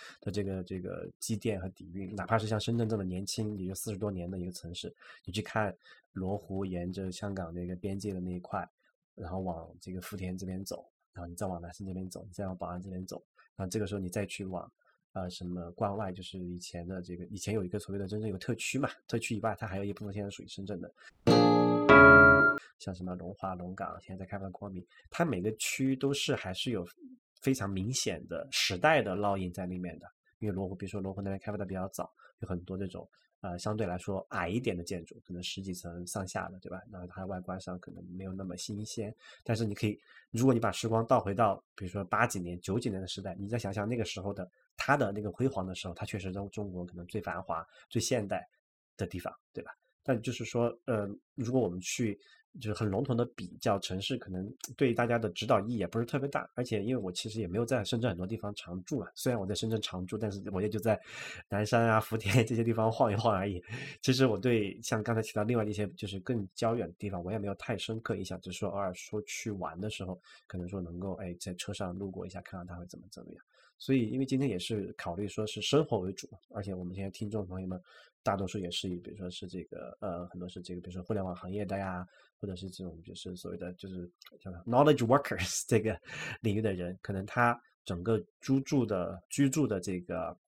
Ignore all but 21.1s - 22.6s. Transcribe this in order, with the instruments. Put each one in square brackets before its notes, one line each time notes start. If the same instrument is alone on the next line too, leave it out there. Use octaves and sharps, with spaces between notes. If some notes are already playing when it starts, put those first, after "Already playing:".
[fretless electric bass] A#2 F3 [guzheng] D4 G#4
[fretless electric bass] E1 [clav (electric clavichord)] C#3 E4 [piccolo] F6